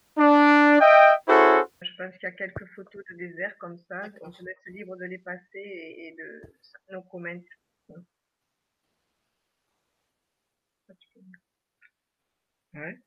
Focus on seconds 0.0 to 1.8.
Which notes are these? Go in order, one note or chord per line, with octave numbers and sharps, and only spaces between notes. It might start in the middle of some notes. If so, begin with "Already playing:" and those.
D4 D5
D#5 E5 G5
C#4 E4 F#4 G#4 A4 C5